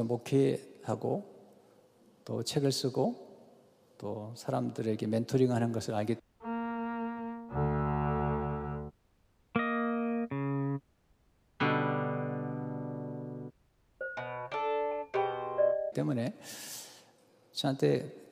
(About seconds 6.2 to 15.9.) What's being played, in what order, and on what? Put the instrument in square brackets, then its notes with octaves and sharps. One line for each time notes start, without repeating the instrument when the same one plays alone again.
[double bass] A#3
D2 D3
[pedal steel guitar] A#3 D#5
C#3
[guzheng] B2 D3 G3
[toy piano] C5
[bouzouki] B2
D4 A4
[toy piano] A5
[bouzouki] B2 C5 [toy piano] G4 G#4 G5
[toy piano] D5 D#5